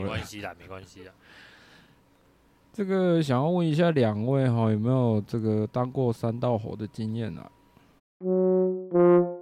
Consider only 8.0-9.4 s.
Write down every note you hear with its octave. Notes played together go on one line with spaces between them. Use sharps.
F#3
F3